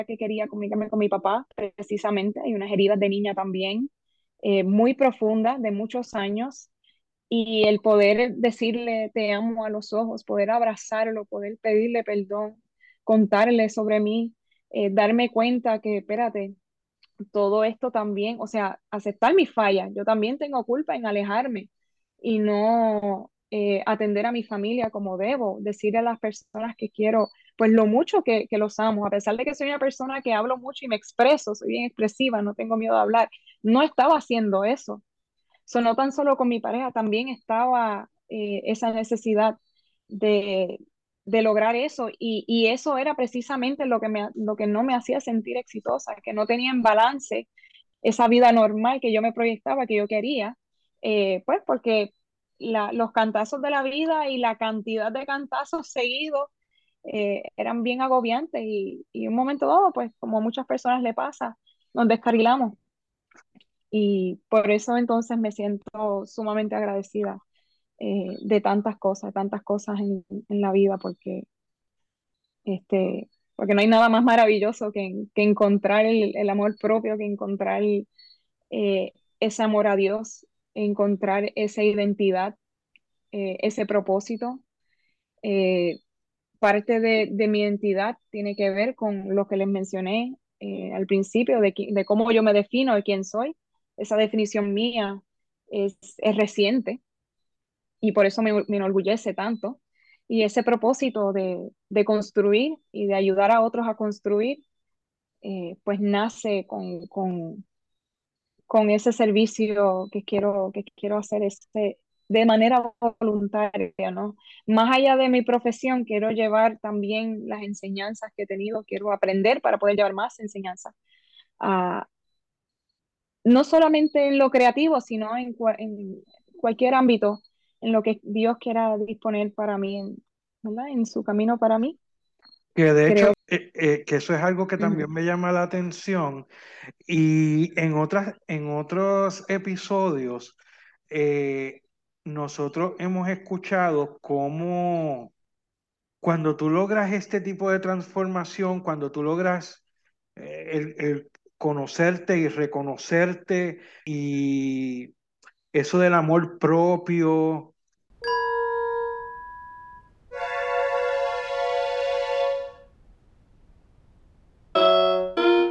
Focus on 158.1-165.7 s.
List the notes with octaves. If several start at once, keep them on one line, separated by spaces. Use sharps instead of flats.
A#4 B5 G#6
B4 C#5 F5 A5
F#3 E5
F4 A#4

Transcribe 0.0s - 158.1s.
que quería comunicarme con mi papá, precisamente. Hay unas heridas de niña también, eh, muy profundas, de muchos años. Y el poder decirle te amo a los ojos, poder abrazarlo, poder pedirle perdón, contarle sobre mí, eh, darme cuenta que, espérate, todo esto también, o sea, aceptar mi falla, yo también tengo culpa en alejarme y no eh, atender a mi familia como debo, decirle a las personas que quiero, pues lo mucho que, los amo, a pesar de que soy una persona que hablo mucho y me expreso, soy bien expresiva, no tengo miedo de hablar, no estaba haciendo eso. So, no tan solo con mi pareja, también estaba eh, esa necesidad de, lograr eso y, y, eso era precisamente lo que, me, lo que no me hacía sentir exitosa, que no tenía en balance esa vida normal que yo me proyectaba, que yo quería, eh, pues porque los cantazos de la vida y la cantidad de cantazos seguidos eh, eran bien agobiantes y, y, un momento dado, pues como a muchas personas le pasa, nos descarrilamos. Y por eso entonces me siento sumamente agradecida eh, de tantas cosas, tantas cosas en, la vida, porque, este, porque no hay nada más maravilloso que, encontrar el, amor propio, que encontrar ese amor a Dios encontrar esa identidad, eh, ese propósito. Eh, parte de, mi identidad tiene que ver con lo que les mencioné eh, al principio, de, de, cómo yo me defino, de quién soy. Esa definición mía es, reciente y por eso me, enorgullece tanto. Y ese propósito de, construir y de ayudar a otros a construir, pues nace con, con ese servicio que quiero, que quiero hacer este, de manera voluntaria, ¿no? Más allá de mi profesión, quiero llevar también las enseñanzas que he tenido, quiero aprender para poder llevar más enseñanzas. no solamente en lo creativo, sino en, en, cualquier ámbito en lo que Dios quiera disponer para mí, ¿verdad? En su camino para mí. Que de hecho, eh, eh, que eso es algo que también me llama la atención. Y en, otras, en otros episodios, eh, nosotros hemos escuchado cómo cuando tú logras este tipo de transformación, cuando tú logras el conocerte y reconocerte y eso del amor propio,